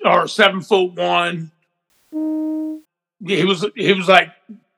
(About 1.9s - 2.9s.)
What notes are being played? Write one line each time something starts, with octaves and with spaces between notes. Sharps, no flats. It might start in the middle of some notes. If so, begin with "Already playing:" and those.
D#4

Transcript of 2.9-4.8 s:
He was he was like